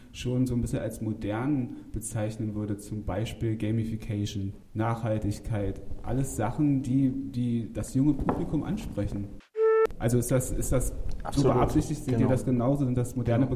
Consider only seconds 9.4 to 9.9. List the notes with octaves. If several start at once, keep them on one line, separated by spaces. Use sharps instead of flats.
A4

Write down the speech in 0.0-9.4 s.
schon so ein bisschen als modern bezeichnen würde, zum Beispiel Gamification, Nachhaltigkeit, alles Sachen, die, die das junge Publikum ansprechen.